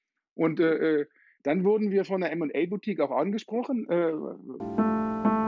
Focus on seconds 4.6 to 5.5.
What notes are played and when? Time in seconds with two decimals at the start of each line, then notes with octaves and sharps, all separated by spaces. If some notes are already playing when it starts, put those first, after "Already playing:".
Already playing: A2 G3 D4 F4
4.78 A3
5.25 A3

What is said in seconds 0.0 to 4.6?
Und äh, äh dann wurden wir von der M&A-Boutique auch angesprochen, äh,